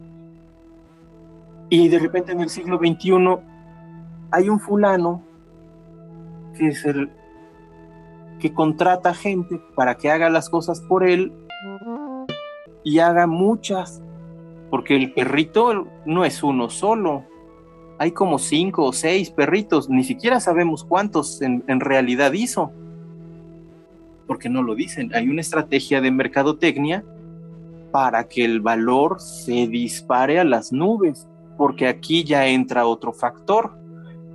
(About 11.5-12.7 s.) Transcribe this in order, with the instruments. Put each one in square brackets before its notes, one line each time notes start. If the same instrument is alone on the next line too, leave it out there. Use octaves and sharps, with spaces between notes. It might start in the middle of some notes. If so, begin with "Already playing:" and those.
Already playing: [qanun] F5
[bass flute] G3
G3
A#3
D4
C4
[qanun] D5